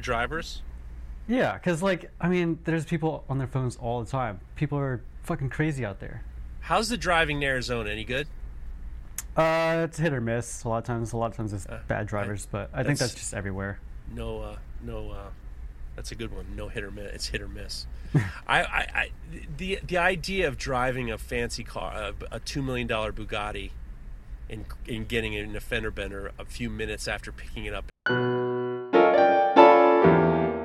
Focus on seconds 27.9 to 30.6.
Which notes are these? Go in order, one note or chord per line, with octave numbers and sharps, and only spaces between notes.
B2 F#6
C#4 F4 A4 A#4 D#5
D5 G5
C#4 F4 A4 D5 A5 B5
E2 A#3 G4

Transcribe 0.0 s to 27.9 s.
drivers? Yeah, because like I mean, there's people on their phones all the time. People are fucking crazy out there. How's the driving in Arizona? Any good? Uh, it's hit or miss. A lot of times, a lot of times it's Uh, bad drivers, but I that's- think that's just everywhere. No, uh, no. Uh, that's a good one. No hit or miss. It's hit or miss. I, I, I, the the idea of driving a fancy car, a, a two million dollar Bugatti, and and getting it in a fender bender a few minutes after picking it up